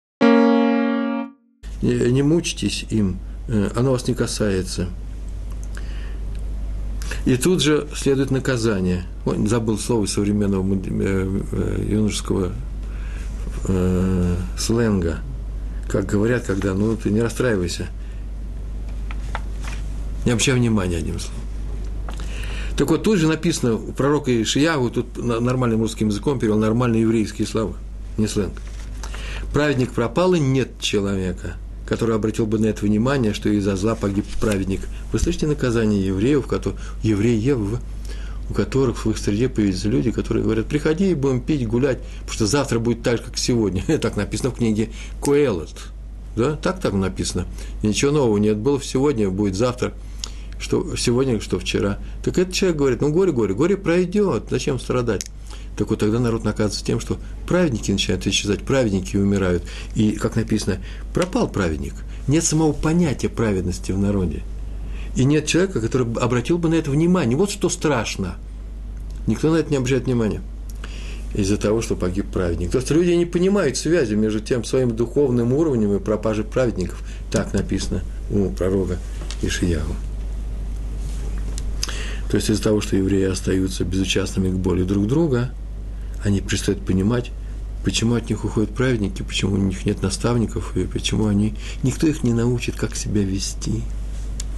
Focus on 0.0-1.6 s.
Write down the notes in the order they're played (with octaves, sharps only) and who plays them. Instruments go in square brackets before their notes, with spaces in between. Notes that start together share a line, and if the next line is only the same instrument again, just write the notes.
[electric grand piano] A#3 C#4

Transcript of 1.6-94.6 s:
не, не мучитесь им, э, оно вас не касается– и тут же следует наказание. Ой, забыл слово современного э, э, юношеского э, сленга. Как говорят, когда, ну, ты не расстраивайся. Не обращай внимания, одним словом. Так вот, тут же написано у пророка Ишиягу, тут нормальным русским языком перевел нормальные еврейские слова, не сленг. Праведник пропал, и нет человека– который обратил бы на это внимание, что из-за зла погиб праведник. Вы слышите наказание евреев, которые, евреев, у которых в их среде появились люди, которые говорят, приходи, будем пить, гулять, потому что завтра будет так же, как сегодня. так написано в книге Куэлот. Да, так там написано. Ничего нового нет. Было сегодня, будет завтра. Что сегодня, что вчера. Так этот человек говорит, ну горе, горе, горе пройдет, зачем страдать? Так вот тогда народ наказывается тем, что праведники начинают исчезать, праведники умирают. И, как написано, пропал праведник. Нет самого понятия праведности в народе. И нет человека, который обратил бы на это внимание. Вот что страшно. Никто на это не обращает внимания. Из-за того, что погиб праведник. То есть люди не понимают связи между тем своим духовным уровнем и пропажей праведников. Так написано у пророка Ишиягу. То есть из-за того, что евреи остаются безучастными к боли друг друга– они перестают понимать, почему от них уходят праведники, почему у них нет наставников, и почему они, никто их не научит, как себя вести.